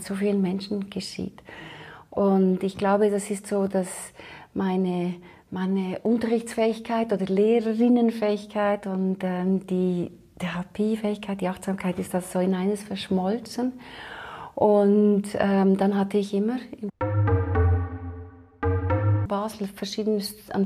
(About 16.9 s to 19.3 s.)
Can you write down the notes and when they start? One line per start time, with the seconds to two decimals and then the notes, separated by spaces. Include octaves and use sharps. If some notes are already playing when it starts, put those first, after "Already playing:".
17.01 G#2
17.27 F#2
17.55 F2
18.63 F#2
18.90 G#2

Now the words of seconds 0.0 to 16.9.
so vielen Menschen geschieht. Und ich glaube, das ist so, dass meine, meine Unterrichtsfähigkeit oder Lehrerinnenfähigkeit und ähm, die Therapiefähigkeit, die Achtsamkeit ist das so in eines verschmolzen. Und ähm, dann hatte ich immer in